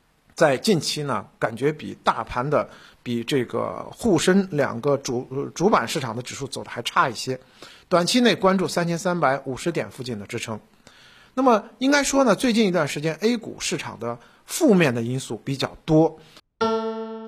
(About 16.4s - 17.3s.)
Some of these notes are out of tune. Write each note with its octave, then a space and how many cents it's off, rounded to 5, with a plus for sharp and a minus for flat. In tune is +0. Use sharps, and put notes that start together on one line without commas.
A3 +15 A4 +45